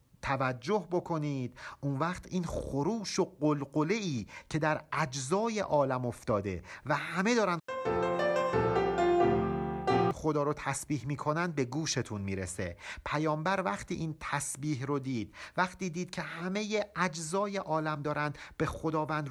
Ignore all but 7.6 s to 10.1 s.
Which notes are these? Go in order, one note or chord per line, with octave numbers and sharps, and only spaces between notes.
C5
F2 C3 F3 A4
C5
D5
C5
C2 C3 F3 A4
G4
F4
D2 C3 F3 G4
C3 F3 G4